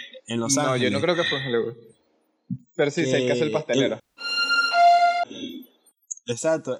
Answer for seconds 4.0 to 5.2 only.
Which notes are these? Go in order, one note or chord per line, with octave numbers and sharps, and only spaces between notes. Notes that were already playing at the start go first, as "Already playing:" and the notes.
F6
F5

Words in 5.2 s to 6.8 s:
el- exacto.